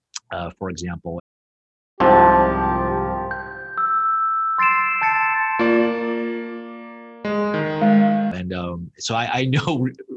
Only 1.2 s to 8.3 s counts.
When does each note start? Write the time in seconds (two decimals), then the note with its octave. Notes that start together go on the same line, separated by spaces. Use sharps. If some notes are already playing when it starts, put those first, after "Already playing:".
2.00 C2 G#2 C3 F3 G4
3.31 G6
3.78 E6
4.58 C6 A6 C7 D7 E7
5.02 A5 G6 A6 C#7
5.59 A#3 F4 D5
7.25 G#3
7.54 D#3
7.82 G#3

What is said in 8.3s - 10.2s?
And um, so I, I, know,